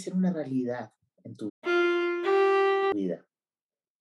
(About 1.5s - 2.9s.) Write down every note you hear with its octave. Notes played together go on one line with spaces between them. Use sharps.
F4
G4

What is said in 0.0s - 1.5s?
ser una realidad en tu